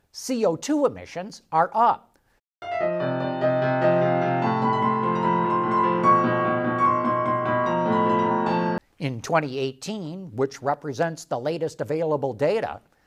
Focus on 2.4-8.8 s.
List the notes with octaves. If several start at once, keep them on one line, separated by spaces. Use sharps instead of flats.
F5
E5
F3 D#5
C3 D5
C3 D5
C3 D#5
C3
F3 D#5
C3 F5
C3 F5
A2 A5
A2 B5
B5
A2 C6
F3 C6
A#5
F3 B5
F3
C6
A2
C6
B5
F3
B2 C#6
B2
B2
B2
C#6
B2 C6
B2 C6
B2 C6
B2 B5
F3 A#5
A2
B5
F3 B5
A#5
A2
F3 A5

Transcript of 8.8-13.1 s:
In 2018, which represents the latest available data,